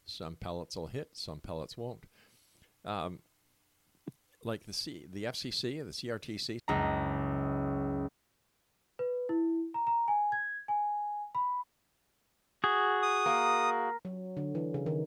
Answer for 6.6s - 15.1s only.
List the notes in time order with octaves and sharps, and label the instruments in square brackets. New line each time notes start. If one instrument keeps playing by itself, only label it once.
[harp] F#1 C#2 A#5
[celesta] B4
E4
A#5
A#5
G#5
G#6
G#5
B5
[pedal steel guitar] F#4 G#4
[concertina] D#6
[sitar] A#3
[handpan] F#3
D3
E3
C#3
D#3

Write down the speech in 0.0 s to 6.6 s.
Some pellets will hit, some pellets won't. Um, like the C, the FCC and the CRTC